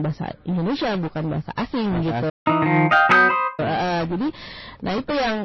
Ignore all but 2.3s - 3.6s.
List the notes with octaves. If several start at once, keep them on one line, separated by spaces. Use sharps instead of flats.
E3 D#4
D#3 F3
D#5 F5 G5
F#3 B3 G#4 D#6 G6
C5 B5 C6 D#6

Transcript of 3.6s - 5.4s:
asing. Eh, jadi nah itu yang